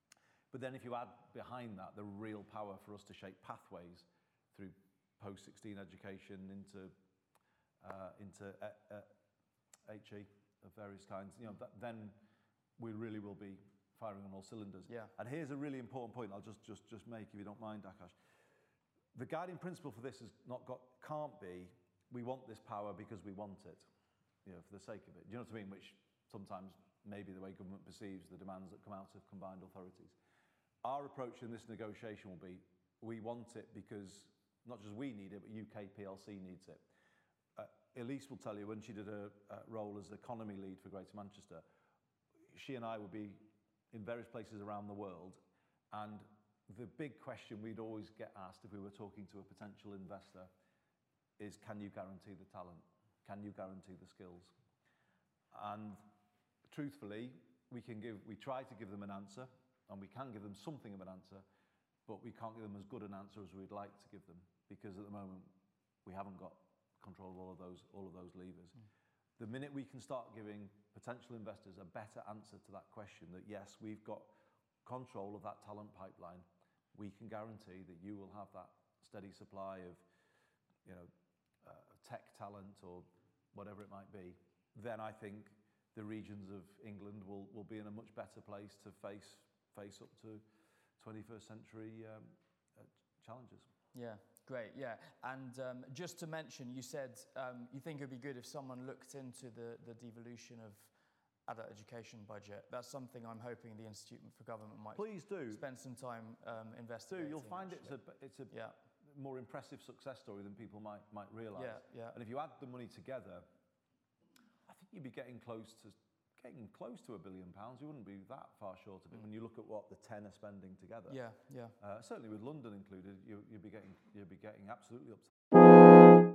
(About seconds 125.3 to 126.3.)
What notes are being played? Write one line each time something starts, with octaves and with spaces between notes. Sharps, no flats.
F3 B3 D#4 G#4